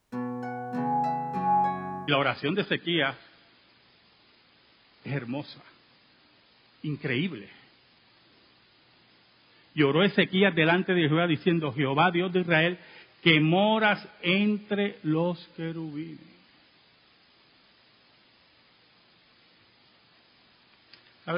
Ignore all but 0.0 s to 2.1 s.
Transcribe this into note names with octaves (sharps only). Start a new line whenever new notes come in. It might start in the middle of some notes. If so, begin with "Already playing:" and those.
B2 B3
F#5
C#3 E3 B3
E5
F#2 F#3 C#4
C#5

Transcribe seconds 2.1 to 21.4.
la oración de Ezequías es hermosa, increíble. Y oró Ezequías delante de Jehová diciendo, Jehová Dios de Israel, que moras entre los querubines. ¿Sabe